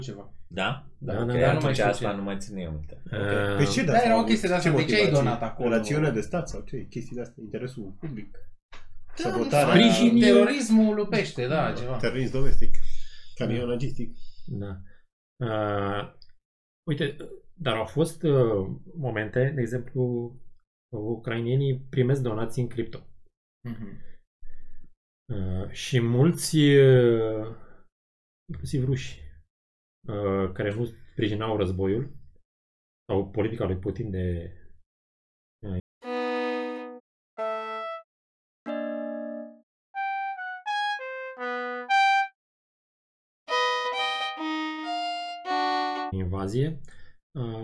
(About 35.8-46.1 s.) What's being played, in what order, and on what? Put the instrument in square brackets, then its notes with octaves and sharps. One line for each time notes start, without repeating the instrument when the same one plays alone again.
[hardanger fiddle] B3 D#4
[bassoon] A3 [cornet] E5
[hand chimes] A#3 D4 D5 D#5
[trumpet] G5
F#5
G#5
C5
B3
G5
[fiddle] B4 D#5
D#5 G5
D#4
F5
D4 F#4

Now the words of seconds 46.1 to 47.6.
invazie, uh,